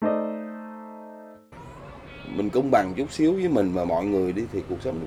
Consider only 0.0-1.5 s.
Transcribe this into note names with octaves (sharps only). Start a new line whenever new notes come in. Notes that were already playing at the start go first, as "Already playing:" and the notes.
A3 D#4 C5 D5 D#5